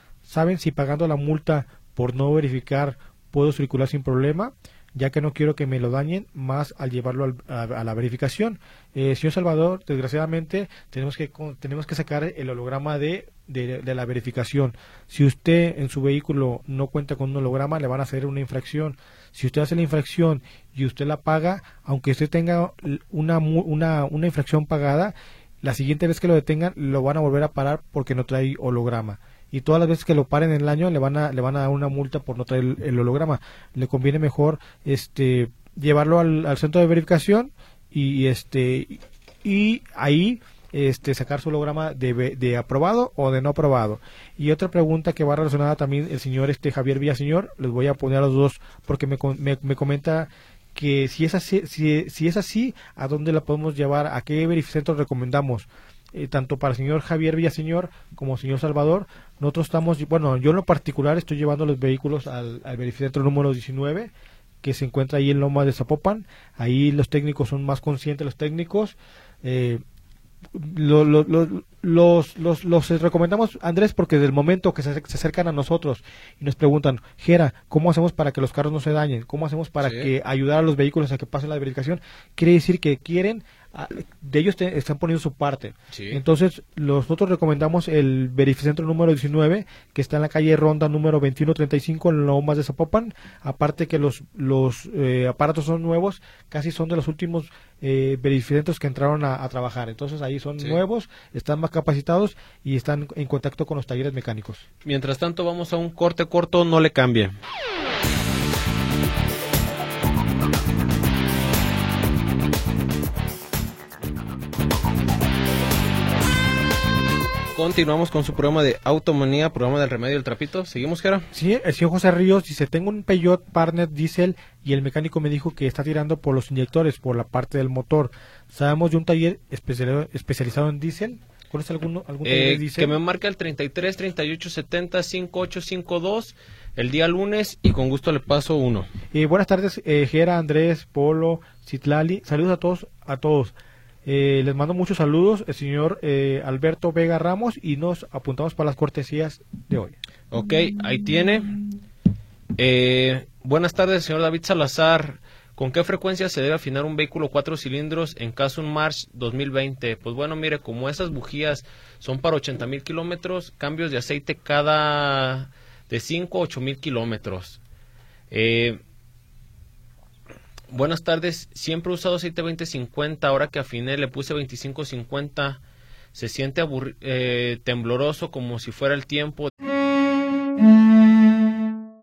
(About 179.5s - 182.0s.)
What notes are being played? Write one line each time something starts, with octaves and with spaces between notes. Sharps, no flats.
C#4
A3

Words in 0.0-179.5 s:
¿saben si pagando la multa por no verificar puedo circular sin problema? Ya que no quiero que me lo dañen más al llevarlo al- a, la verificación. Eh, señor Salvador, desgraciadamente tenemos que tenemos que sacar el holograma de, de, de la verificación. Si usted en su vehículo no cuenta con un holograma, le van a hacer una infracción. Si usted hace la infracción y usted la paga, aunque usted tenga una, una, una infracción pagada, la siguiente vez que lo detengan lo van a volver a parar porque no trae holograma. Y todas las veces que lo paren en el año le van a, le van a dar una multa por no traer el, holograma. Le conviene mejor este llevarlo al, centro de verificación y este y ahí este sacar su holograma de, de aprobado o de no aprobado. Y otra pregunta que va relacionada también el señor este Javier Villaseñor, les voy a poner a los dos porque me, me, me comenta que si es así, si, si es así, ¿a dónde la podemos llevar? ¿A qué verificentro recomendamos? Eh, tanto para el señor Javier Villaseñor como el señor Salvador, nosotros estamos, bueno, yo en lo particular estoy llevando los vehículos al, al verificentro número 19, que se encuentra ahí en Loma de Zapopan. Ahí los técnicos son más conscientes, los técnicos. Eh, lo- lo- lo- los, los, los recomendamos, Andrés, porque desde el momento que se, se acercan a nosotros y nos preguntan, Gera, ¿cómo hacemos para que los carros no se dañen? ¿Cómo hacemos para Sí. que ayudar a los vehículos a que pasen la verificación? Quiere decir que quieren, de ellos te- están poniendo su parte. Sí. Entonces, nosotros recomendamos el verificentro número 19, que está en la calle Ronda número 2135 en Lomas de Zapopan. Aparte que los, los eh, aparatos son nuevos, casi son de los últimos eh, verificentros que entraron a, a trabajar. Entonces, ahí son Sí. nuevos, están más capacitados y están en contacto con los talleres mecánicos. Mientras tanto, vamos a un corte corto, no le cambie. Continuamos con su programa de Automanía, programa del remedio del trapito. ¿Seguimos, Jera? Sí, el señor José Ríos dice, tengo un Peugeot Partner Diesel y el mecánico me dijo que está tirando por los inyectores, por la parte del motor. ¿Sabemos de un taller especial- especializado en diésel? ¿Conoce alguno, algún taller Eh, de diésel? que me marca el 33 38 70 5852 el día lunes y con gusto le paso uno. Eh, buenas tardes, eh, Gera, Andrés, Polo, Citlali. Saludos a todos, a todos. Eh, les mando muchos saludos, el señor eh, Alberto Vega Ramos, y nos apuntamos para las cortesías de hoy. Ok, ahí tiene. Eh, buenas tardes, señor David Salazar. ¿Con qué frecuencia se debe afinar un vehículo cuatro cilindros en caso un March 2020? Pues bueno, mire, como esas bujías son para 80 mil kilómetros, cambios de aceite cada de 5 a 8 mil kilómetros. Eh, buenas tardes. Siempre he usado aceite 2050. Ahora que afiné le puse 2550. Se siente eh, tembloroso como si fuera el tiempo.